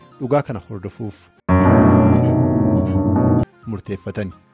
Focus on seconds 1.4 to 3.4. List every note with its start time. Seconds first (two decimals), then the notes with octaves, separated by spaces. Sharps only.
1.49 F#2
1.59 G2
1.65 B2
1.69 A2
1.80 G2
1.90 A2
2.01 B2
2.11 B2
2.21 D#3
2.27 C3
2.32 D#3
2.42 B2
2.53 A2
2.64 G2
2.74 F#2
2.84 G2
2.95 G2
3.05 A2
3.16 B2
3.26 D#3